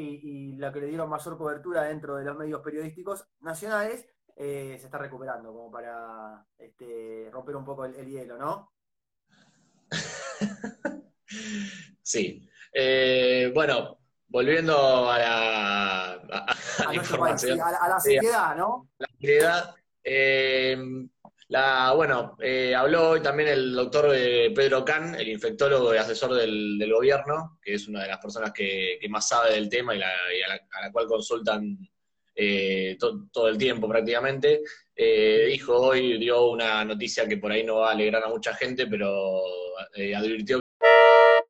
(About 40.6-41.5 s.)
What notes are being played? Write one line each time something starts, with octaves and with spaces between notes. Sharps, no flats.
A#4 D5 E5 A#5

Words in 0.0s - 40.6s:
y, la que le dieron mayor cobertura dentro de los medios periodísticos nacionales, eh, se está recuperando, como para este, romper un poco el, hielo, ¿no? sí. bueno, volviendo a la, a, información. a, la seriedad, ¿no? La seriedad. Eh, la, bueno, eh, habló hoy también el doctor eh, Pedro Can, el infectólogo y asesor del, gobierno, que es una de las personas que, más sabe del tema y, a, la, cual consultan todo el tiempo prácticamente. dijo hoy, dio una noticia que por ahí no va a alegrar a mucha gente, pero advirtió